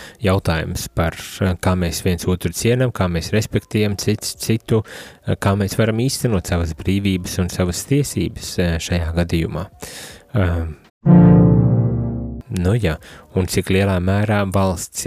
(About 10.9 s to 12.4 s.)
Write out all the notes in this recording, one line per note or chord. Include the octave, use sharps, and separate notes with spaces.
C2 A#2 D3 F3